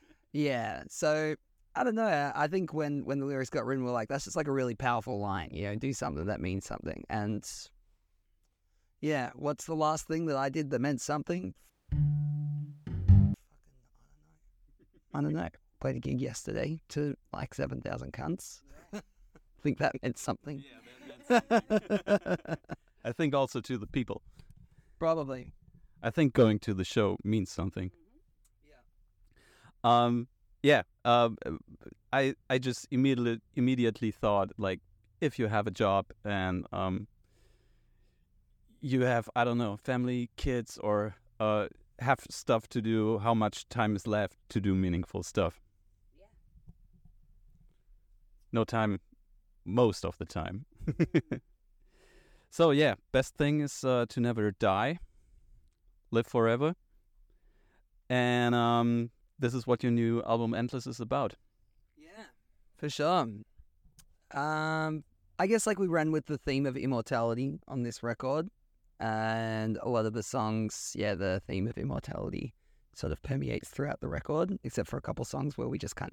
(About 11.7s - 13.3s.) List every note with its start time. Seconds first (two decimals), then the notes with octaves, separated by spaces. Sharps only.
11.92 D3
12.87 F#1
13.08 G2 D3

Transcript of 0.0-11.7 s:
yeah. So I don't know. I think when when the lyrics got written, we're like, that's just like a really powerful line. You know, do something that means something. And yeah, what's the last thing that I did that meant something?